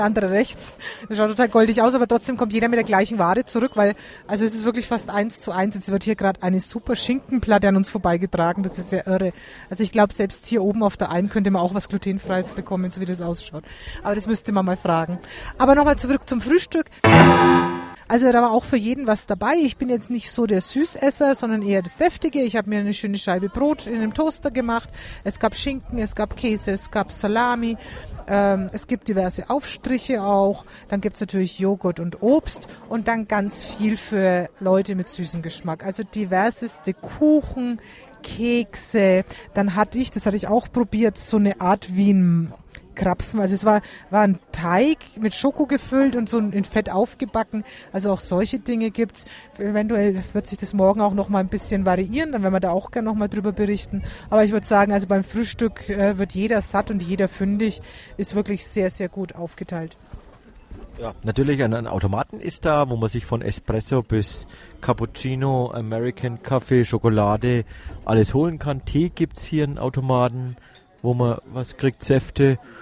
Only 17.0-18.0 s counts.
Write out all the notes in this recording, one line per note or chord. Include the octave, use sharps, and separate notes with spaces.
A2
E2
F2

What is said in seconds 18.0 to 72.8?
Also da war auch für jeden was dabei. Ich bin jetzt nicht so der Süßesser, sondern eher das Deftige. Ich habe mir eine schöne Scheibe Brot in einem Toaster gemacht. Es gab Schinken, es gab Käse, es gab Salami. Ähm, es gibt diverse Aufstriche auch. Dann gibt es natürlich Joghurt und Obst und dann ganz viel für Leute mit süßem Geschmack. Also diverseste Kuchen, Kekse. Dann hatte ich, das hatte ich auch probiert, so eine Art wie ein Krapfen. Also es war, war ein Teig mit Schoko gefüllt und so in Fett aufgebacken. Also auch solche Dinge gibt's. Eventuell wird sich das morgen auch noch mal ein bisschen variieren, dann werden wir da auch gerne noch mal drüber berichten. Aber ich würde sagen, also beim Frühstück äh, wird jeder satt und jeder fündig. Ist wirklich sehr, sehr gut aufgeteilt. Ja, natürlich ein, ein Automaten ist da, wo man sich von Espresso bis Cappuccino, American Kaffee, Schokolade alles holen kann. Tee gibt's hier einen Automaten, wo man was kriegt, Säfte